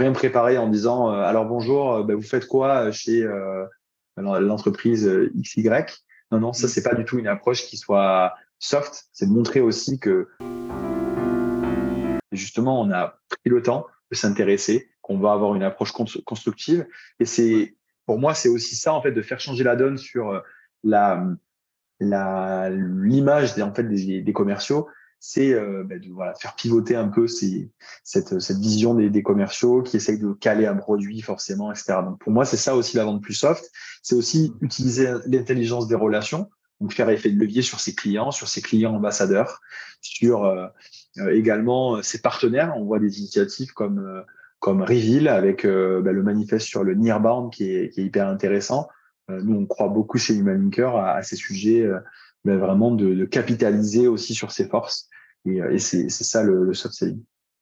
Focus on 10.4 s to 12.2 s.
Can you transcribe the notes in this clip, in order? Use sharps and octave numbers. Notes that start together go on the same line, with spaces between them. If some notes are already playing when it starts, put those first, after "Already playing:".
Already playing: B2 F4 G4
C2 F4 G4
E4
F4
F#4
B2 F4 G4
C2
E4